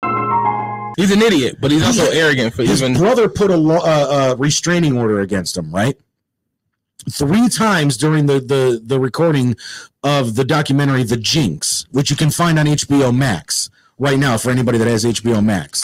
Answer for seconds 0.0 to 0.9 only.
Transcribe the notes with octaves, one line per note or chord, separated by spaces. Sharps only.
A#2 G#3 C6 E6
C6 E6
A#5 C#6
G#5 C6
G#5 C6